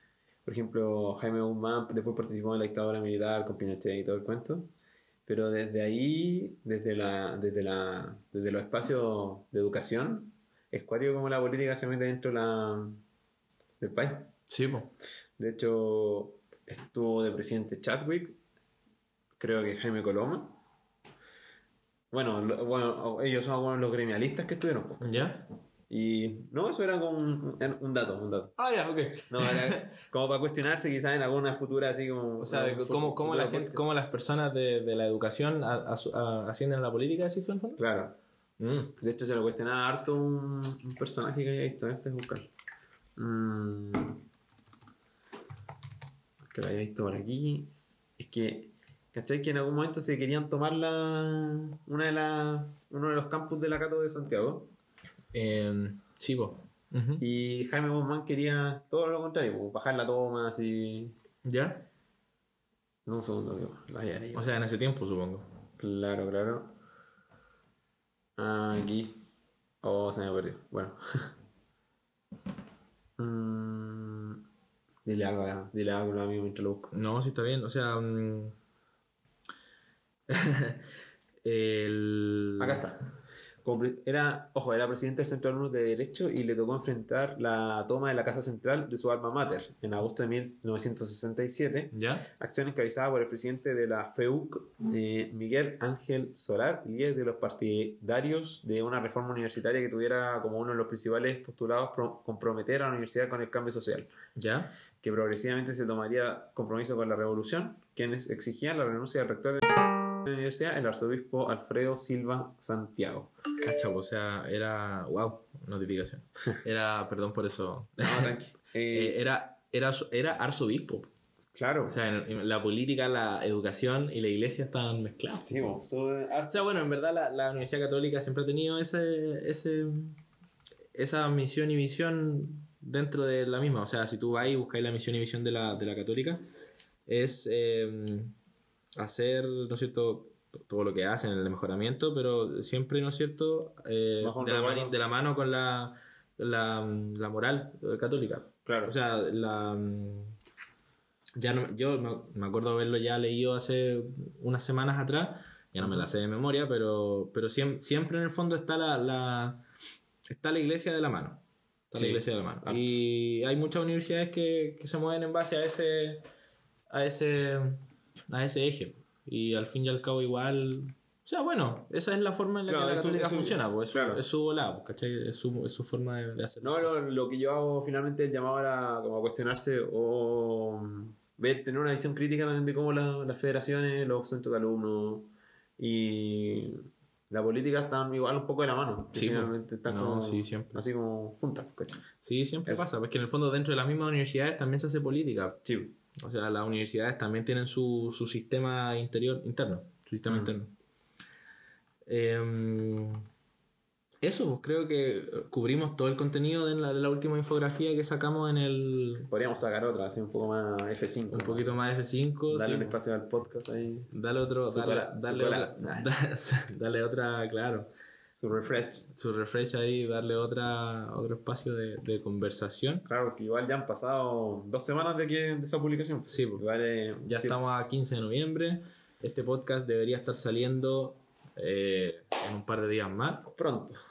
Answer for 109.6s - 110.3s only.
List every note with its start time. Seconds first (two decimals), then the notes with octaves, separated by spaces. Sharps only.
109.62 A#4
109.69 G#4
109.77 G3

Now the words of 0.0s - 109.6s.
por ejemplo, Jaime Guzmán después participó en la dictadura militar con Pinochet y todo el cuento. Pero desde ahí, desde, la, desde, la, desde los espacios de educación, es cuático como la política se mete dentro de la, del país. Sí, pues. De hecho, estuvo de presidente Chadwick, creo que Jaime Coloma. Bueno, lo- bueno ellos son algunos de los gremialistas que estuvieron. po. ¿Ya? Y no, eso era como un, un dato, un dato. Ah, ya, ok. No, era como para cuestionarse quizás en alguna futura así como... O sea, un cómo, fu- cómo futuro la gente, podcast. cómo las personas de, de la educación a- a su- a- ascienden a la política, tú, en fondo? Claro. Mm. De hecho, se lo cuestionaba harto un, un personaje que había visto. Este es buscar. Mm, que lo había visto por aquí. Es que, ¿cachai? Que en algún momento se querían tomar la, una de las uno de los campus de la Cato de Santiago. Eh, Sí. Ujú. Y Jaime Guzmán quería todo lo contrario, bajar la toma así. ¿Ya? No, un segundo, amigo. La. O sea, en ese tiempo, supongo. Claro, claro. Ah, aquí. Oh, se me perdió. Bueno. Mm, dile algo, acá, dile algo, amigo, mientras lo busco. No, sí está bien. O sea. mm, el... Acá está. Era, ojo, era presidente del Centro de Alumnos de Derecho y le tocó enfrentar la toma de la Casa Central de su alma mater en agosto de 1967. ¿Ya? Acción encabezada por el presidente de la FEUC, eh, Miguel Ángel Solar, líder de los partidarios de una reforma universitaria que tuviera como uno de los principales postulados pro- comprometer a la universidad con el cambio social, ¿Ya? Que progresivamente se tomaría compromiso con la revolución, quienes exigían la renuncia del rector de